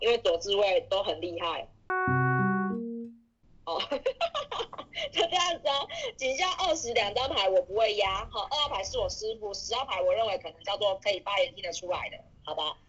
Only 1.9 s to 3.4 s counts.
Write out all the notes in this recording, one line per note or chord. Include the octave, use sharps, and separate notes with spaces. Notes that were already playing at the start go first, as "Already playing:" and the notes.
Already playing: F#4
C3
G3
A#3